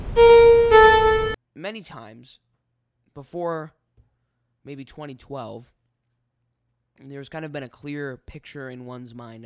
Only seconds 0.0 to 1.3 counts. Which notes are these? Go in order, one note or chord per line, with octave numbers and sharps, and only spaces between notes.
A#4
A4